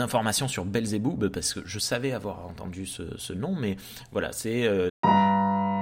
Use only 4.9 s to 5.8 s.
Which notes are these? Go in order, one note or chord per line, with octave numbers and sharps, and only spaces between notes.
G2 A#5